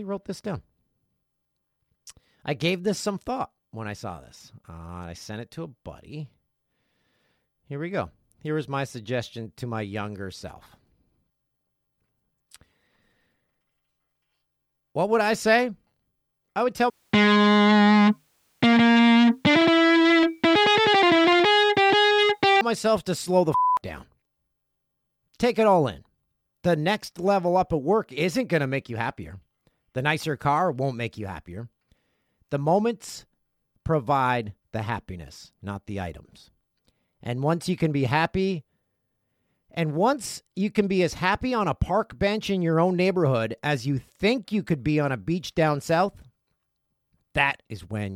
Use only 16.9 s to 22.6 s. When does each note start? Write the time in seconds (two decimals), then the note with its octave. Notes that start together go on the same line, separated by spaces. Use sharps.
17.14 G#3
18.63 A#3
18.79 A#3
19.46 D4
19.56 E4
19.67 E4
20.44 E4
20.55 G#4
20.66 G#4
20.78 A4
20.87 G#4
20.94 G4
21.03 F4
21.12 E4
21.27 F4
21.45 G#4
21.77 G4
21.93 G#4
22.43 G4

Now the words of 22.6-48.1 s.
myself to slow the f- down. Take it all in. The next level up at work isn't going to make you happier. The nicer car won't make you happier. The moments provide the happiness, not the items. And once you can be happy, and once you can be as happy on a park bench in your own neighborhood as you think you could be on a beach down south, that is when